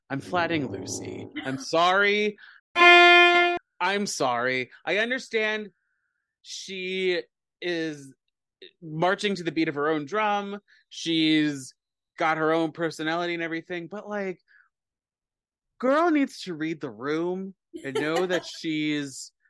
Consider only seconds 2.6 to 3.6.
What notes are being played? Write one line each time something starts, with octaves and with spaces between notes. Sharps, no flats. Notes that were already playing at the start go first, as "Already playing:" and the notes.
F4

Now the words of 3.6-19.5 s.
i'm sorry i understand she is marching to the beat of her own drum. She's got her own personality and everything, but like, girl needs to read the room and know that she's